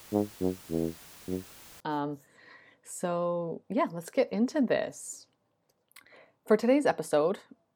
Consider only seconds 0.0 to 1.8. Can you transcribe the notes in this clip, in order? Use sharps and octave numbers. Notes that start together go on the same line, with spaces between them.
G#2
F#2
E2
F#2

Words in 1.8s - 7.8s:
Um, so, yeah, let's get into this. For today's episode,